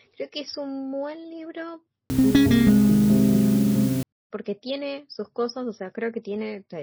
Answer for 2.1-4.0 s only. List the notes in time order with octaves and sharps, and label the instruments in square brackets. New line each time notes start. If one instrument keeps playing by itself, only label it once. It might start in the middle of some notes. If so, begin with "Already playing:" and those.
Already playing: [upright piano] C2
[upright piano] G#3 [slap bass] C4
[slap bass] C#4
[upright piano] C2
[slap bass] A#3
[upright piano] C3 [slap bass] G#3
[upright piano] D#3
C3
F#3
C#4
C3